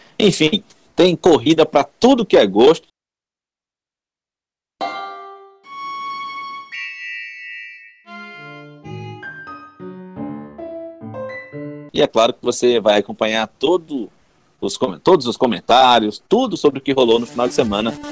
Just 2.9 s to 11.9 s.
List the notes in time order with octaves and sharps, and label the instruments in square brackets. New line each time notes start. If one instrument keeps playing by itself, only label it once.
[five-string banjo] G4 F5
[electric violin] C#6
[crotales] A#6 B6 C#7 D7 E7 F7
[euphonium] G#3 [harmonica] F4
[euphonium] D3
[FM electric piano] A2 D#3 G#3 [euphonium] F#4 [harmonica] G#4
[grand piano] G6
D#6
F#3
D2
E4
A2
C5
B6
D3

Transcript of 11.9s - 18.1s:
E é claro que você vai acompanhar todo os, todos os comentários, tudo sobre o que rolou no final de semana